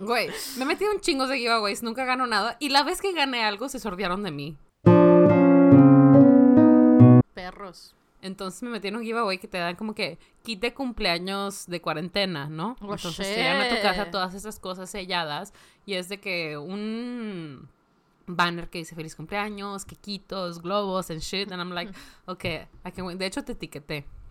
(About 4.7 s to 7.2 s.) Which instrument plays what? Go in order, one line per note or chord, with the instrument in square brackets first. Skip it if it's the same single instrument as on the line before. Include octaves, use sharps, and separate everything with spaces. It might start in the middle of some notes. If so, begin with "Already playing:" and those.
[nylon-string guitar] F3 [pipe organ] D4
[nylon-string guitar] F3 [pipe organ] C#4
[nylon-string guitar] C#3 [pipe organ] C4
[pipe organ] B3 [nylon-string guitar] C#4
[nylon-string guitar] D#4
B2